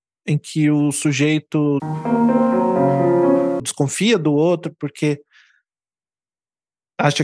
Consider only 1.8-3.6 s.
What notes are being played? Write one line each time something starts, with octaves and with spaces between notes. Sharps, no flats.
D#3
A#3
C4
F#3
C#3
F3
C#4